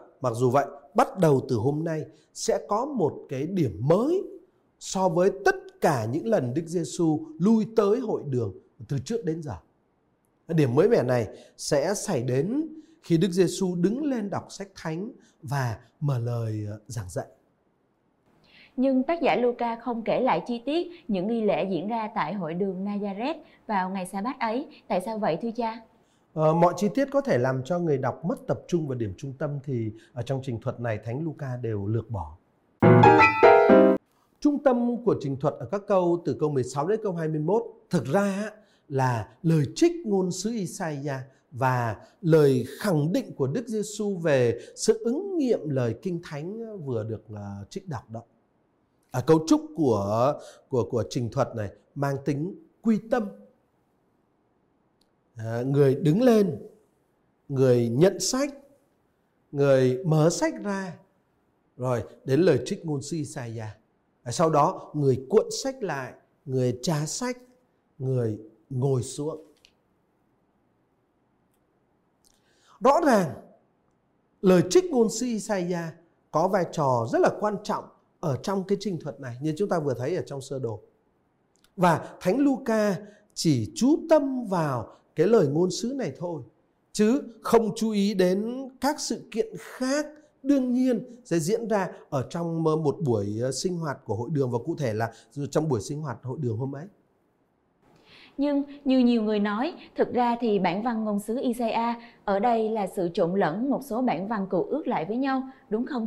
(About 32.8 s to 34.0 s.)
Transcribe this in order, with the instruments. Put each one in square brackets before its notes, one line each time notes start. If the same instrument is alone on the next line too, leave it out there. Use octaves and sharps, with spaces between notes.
[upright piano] A#2 E3 F#3 B3
D#4 G4 A#4 G#5
A5 E6 B6 D7 D#7
G#4 A#4 B4 E5 F5 G5
G3 C4 D#4 E4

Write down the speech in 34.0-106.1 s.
Trung tâm của trình thuật ở các câu từ câu 16 đến câu 21 thực ra là lời trích ngôn sứ Isaiah và lời khẳng định của Đức Giêsu về sự ứng nghiệm lời kinh thánh ờ, vừa được uh, trích đọc đó. À, cấu trúc của của của trình thuật này mang tính quy tâm. À, người đứng lên, người nhận sách, người mở sách ra rồi đến lời trích ngôn sư Isaiah. Sau đó người cuộn sách lại, người trả sách, người ngồi xuống. Rõ ràng, lời trích ngôn sĩ Isaiah có vai trò rất là quan trọng ở trong cái trình thuật này, như chúng ta vừa thấy ở trong sơ đồ. Và Thánh Luca chỉ chú tâm vào cái lời ngôn sứ này thôi, chứ không chú ý đến các sự kiện khác đương nhiên sẽ diễn ra ở trong ờ, một buổi ờ, sinh hoạt của hội đường, và cụ thể là trong buổi sinh hoạt hội đường hôm ấy. Nhưng như nhiều người nói, thực ra thì bản văn ngôn sứ Isaiah ở đây là sự trộn lẫn một số bản văn cựu ước lại với nhau, đúng không